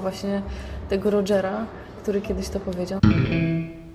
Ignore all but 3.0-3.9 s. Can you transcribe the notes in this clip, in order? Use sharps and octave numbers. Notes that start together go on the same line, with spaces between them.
G#2
E3
C3
G2
E3